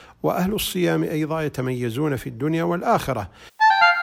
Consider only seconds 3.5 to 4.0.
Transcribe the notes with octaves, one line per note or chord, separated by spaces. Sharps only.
A5
G5
F5